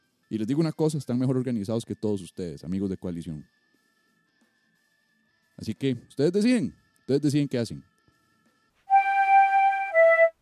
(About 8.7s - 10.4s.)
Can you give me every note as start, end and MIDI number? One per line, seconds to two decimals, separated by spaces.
8.90 9.89 79
9.93 10.23 76